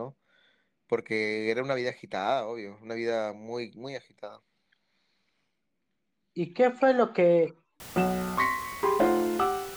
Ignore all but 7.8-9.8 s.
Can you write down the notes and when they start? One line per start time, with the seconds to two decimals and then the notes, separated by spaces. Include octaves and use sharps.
7.96 B1 F#5 E7
8.37 C6 C#6 A#6 B6 C#7
8.83 G4 G#4 B5 C6
8.99 A3 D#4 F4 C5 F#5
9.39 G4 F#5 D6 E6